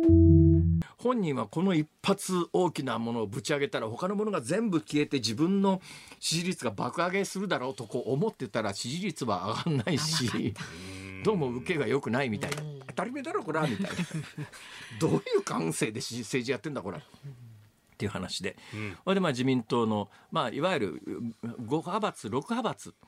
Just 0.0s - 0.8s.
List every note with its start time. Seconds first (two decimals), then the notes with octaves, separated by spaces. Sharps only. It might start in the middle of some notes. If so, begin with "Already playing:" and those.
Already playing: E4
0.09 F2
0.26 D#3
0.43 F2
0.59 E3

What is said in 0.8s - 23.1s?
本人はこの一発大きなものをぶち上げたら他のものが全部消えて自分の支持率が爆上げするだろうとこう思ってたら支持率は上がんないし、どうも受けが良くないみたいな。当たり前だろ、これは、みたいな。どういう感性で政治やってんだ、これ。っていう話で。これでまあ自民党の、まあいわゆる5派閥、6派閥。